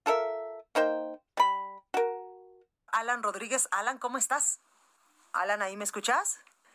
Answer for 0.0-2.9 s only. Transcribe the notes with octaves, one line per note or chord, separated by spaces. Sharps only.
F4 A4 A#4 E5
A#3 D#4 C5 G5
G3 B5
F#4 A#4